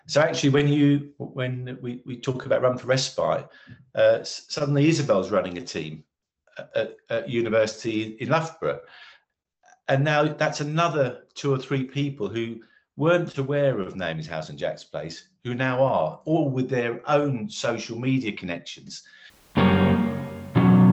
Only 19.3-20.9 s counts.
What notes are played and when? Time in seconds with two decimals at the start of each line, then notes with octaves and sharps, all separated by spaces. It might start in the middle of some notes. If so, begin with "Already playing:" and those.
19.57 F#2 C#3 G3 A#3 C#4
20.56 E2 B2 F#3 C#4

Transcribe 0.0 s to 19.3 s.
So actually, when you when we, we talk about Run for Respite, uh, suddenly Isabel's running a team at, at, university in Loughborough, and now that's another two or three people who weren't aware of Naomi's House and Jack's Place, who now are, all with their own social media connections.